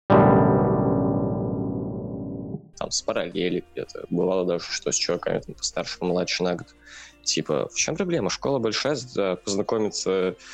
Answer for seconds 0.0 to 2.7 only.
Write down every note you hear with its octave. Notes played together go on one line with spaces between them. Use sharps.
A1 F#2 B2 D3 G3